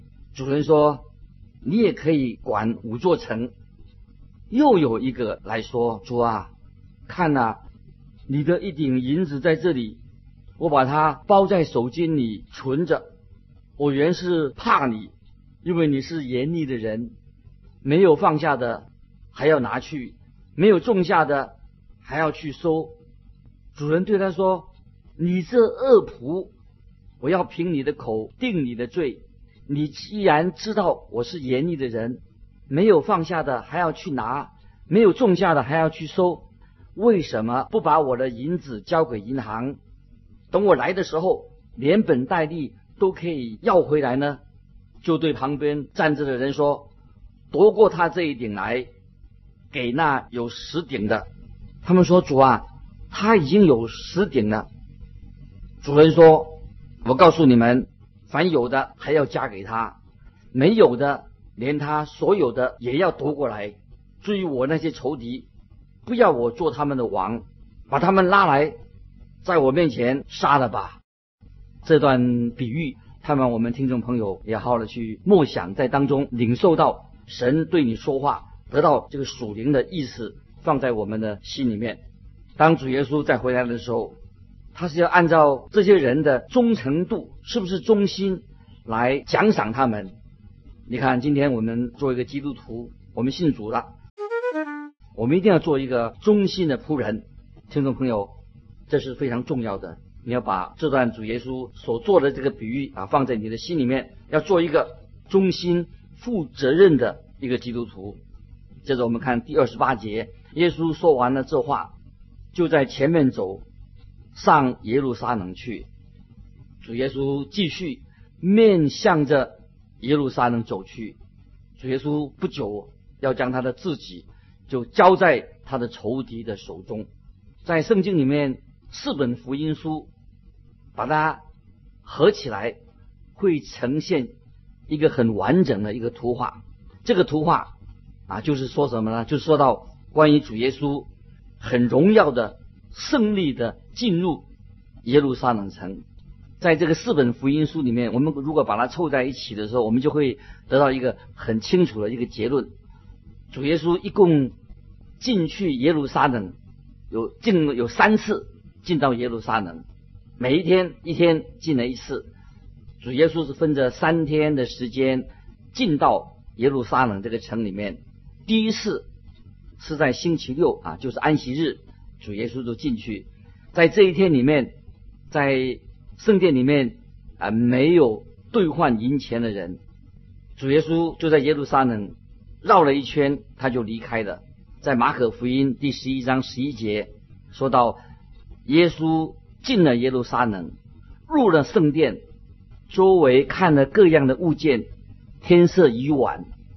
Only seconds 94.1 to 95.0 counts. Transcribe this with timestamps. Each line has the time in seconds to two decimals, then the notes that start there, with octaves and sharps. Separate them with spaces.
94.18 G#4
94.29 A#4
94.41 B4
94.53 D#4
94.65 D4